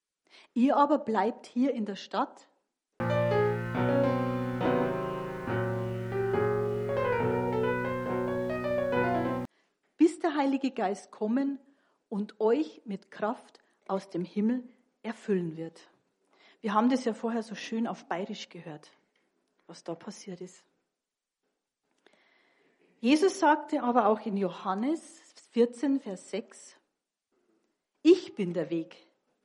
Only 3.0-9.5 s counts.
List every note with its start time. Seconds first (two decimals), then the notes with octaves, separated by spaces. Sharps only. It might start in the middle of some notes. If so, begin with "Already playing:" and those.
Already playing: A#2 F3
3.10 D5
3.31 G#4
3.75 B2 F#3
3.89 C#4
4.04 C4
4.61 C3 D#3 F#3 B3
4.82 C4
5.47 A#2 F#3
6.12 G4
6.33 A#2 F#3 G#4
6.89 C#5
6.97 C5
7.05 B4
7.12 A#4
7.20 B2 F#3 A4
7.31 A#4
7.42 A#4
7.53 A4
7.63 B4
7.85 C5
8.06 B2 F#3 C5
8.28 C#5
8.50 D#5
8.64 D5
8.78 C#5
8.92 B2 F#3 B4
9.04 F4
9.14 E4
9.25 C4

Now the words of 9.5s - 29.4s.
bis der Heilige Geist kommen und euch mit Kraft aus dem Himmel erfüllen wird. Wir haben das ja vorher so schön auf Bayerisch gehört, was da passiert ist. Jesus sagte aber auch in Johannes 14, Vers 6, ich bin der Weg,